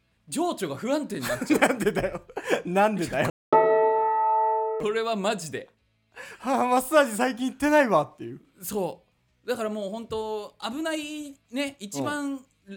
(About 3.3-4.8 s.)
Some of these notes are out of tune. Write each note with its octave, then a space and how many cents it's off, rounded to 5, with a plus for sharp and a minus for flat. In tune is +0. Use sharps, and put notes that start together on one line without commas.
A4 +5 E5 -40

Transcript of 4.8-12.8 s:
うこれはマジで。はあマッサージ最近行ってないわっていう。そう。だからもう本当危ないね一番